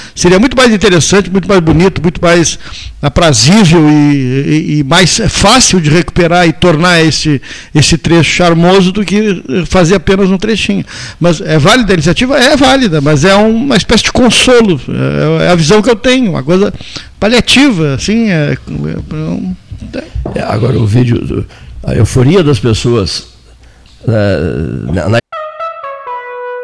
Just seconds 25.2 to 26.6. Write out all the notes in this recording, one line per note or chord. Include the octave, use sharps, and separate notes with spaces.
E5
D#5
E5
C#5
B4